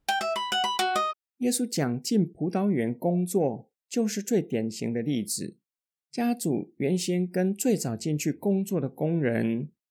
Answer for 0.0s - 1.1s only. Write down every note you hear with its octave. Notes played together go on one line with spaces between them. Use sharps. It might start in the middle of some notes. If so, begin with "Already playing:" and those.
G5
E5
B5
F#5
B5
F#4
D#5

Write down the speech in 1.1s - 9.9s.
耶稣讲进葡萄园工作，就是最典型的例子。家主原先跟最早进去工作的工人